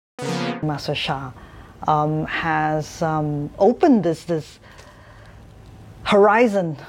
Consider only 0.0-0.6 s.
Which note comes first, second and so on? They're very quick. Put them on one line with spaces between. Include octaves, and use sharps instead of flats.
B3 C#3 A#3 F3